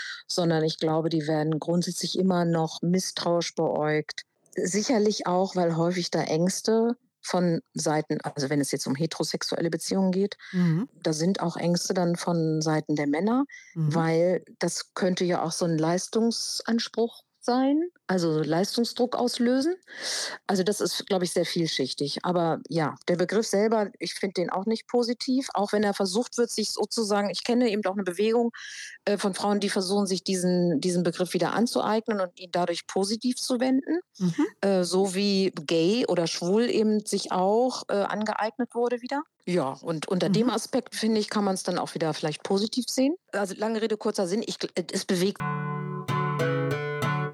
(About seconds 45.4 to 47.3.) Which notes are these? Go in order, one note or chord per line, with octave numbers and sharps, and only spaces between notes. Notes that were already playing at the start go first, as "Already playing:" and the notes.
Already playing: D3 F#3
D3 F#3
C#3 E3
D3
D3 F#3